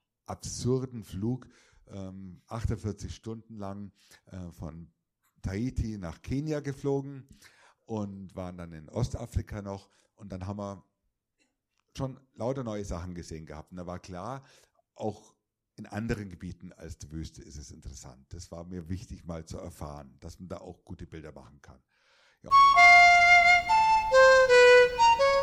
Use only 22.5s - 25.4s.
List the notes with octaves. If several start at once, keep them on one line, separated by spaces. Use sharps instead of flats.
C#6
F5
A5
C5
B4
A#5
C#5